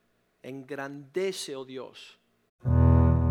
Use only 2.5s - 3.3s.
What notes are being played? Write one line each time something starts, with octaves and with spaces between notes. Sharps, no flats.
E2 B2